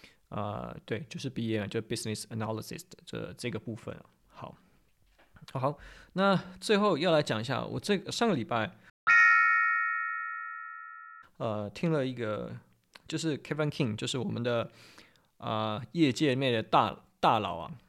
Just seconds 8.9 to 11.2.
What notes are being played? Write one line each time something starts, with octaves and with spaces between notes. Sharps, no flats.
E6 F6 A6 A#6 C#7 D#7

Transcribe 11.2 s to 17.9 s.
呃，听了一个，就是 Kevin King，就是我们的 啊、呃、业界里面的大大佬啊，